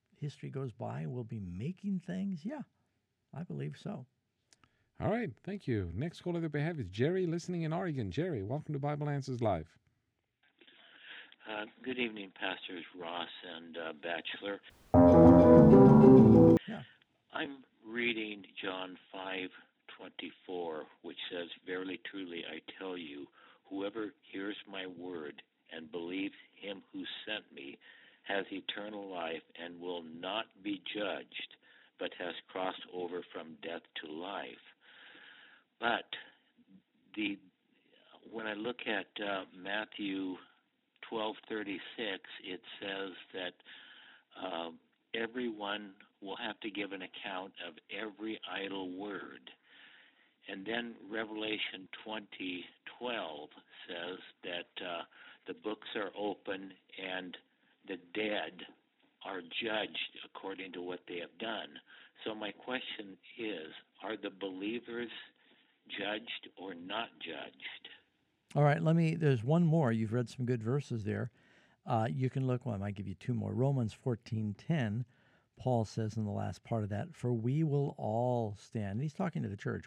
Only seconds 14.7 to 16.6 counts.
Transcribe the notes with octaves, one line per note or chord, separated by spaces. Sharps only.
F2
E3 B3
F2
E3 B3
D2
C3 G3
D2
C3 G3
A2
E3 B3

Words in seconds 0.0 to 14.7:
history goes by, we'll be making things? Yeah, I believe so. All right, thank you. Next caller that we have is Jerry, listening in Oregon. Jerry, welcome to Bible Answers Live. Uh, good evening, Pastors Ross and uh, Batchelor.